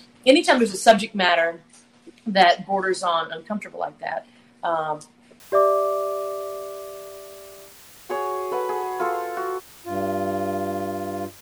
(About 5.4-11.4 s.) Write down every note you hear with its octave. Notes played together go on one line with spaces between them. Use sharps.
G4 D5 E5 D6
F#4 G#4 C#5
A4 B4 F#5
G#4
F4 A4 C5
F#4
G2 F4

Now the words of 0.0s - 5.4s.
anytime there's a subject matter that borders on uncomfortable like that, um,